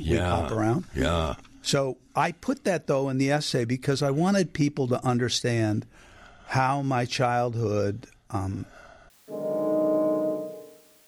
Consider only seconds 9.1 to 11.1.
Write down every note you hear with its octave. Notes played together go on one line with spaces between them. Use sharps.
B1 D3 D#3 G#3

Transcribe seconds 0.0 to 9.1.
Yeah. We hop around. Yeah, So I put that though in the essay because I wanted people to understand how my childhood um,